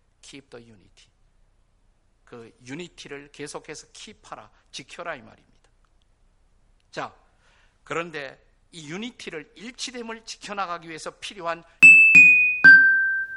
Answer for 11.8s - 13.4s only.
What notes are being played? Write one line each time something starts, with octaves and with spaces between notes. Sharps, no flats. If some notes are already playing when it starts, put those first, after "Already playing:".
E7
D#7
G6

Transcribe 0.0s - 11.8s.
keep the unity. 그 유니티를 계속해서 킵하라, 지켜라 이 말입니다. 자, 그런데 이 유니티를 일치됨을 지켜나가기 위해서 필요한